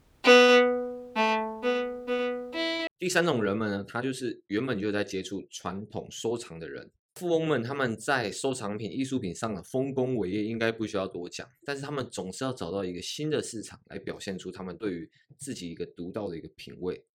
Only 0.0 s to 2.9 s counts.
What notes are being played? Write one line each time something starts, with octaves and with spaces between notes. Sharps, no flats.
B3
A3
B3
B3
E4